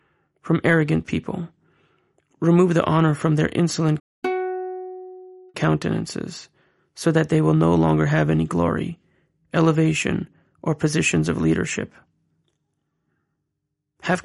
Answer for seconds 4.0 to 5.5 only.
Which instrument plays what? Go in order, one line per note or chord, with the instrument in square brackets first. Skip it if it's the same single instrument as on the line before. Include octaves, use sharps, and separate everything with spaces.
[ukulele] F#4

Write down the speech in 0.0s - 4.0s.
from arrogant people. Remove the honor from their insolent